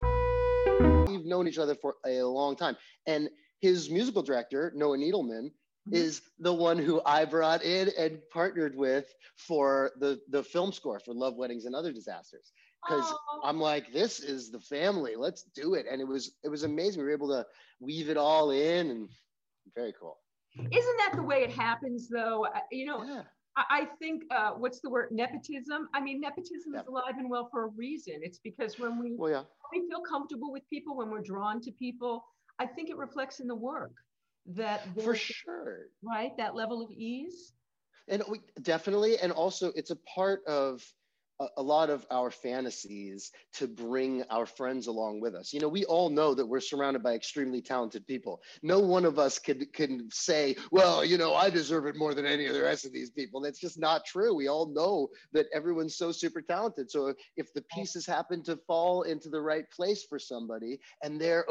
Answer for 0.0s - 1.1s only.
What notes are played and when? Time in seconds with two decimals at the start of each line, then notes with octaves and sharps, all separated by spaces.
0.03 A#1 B4
0.66 G4
0.80 D#2 B3 D#4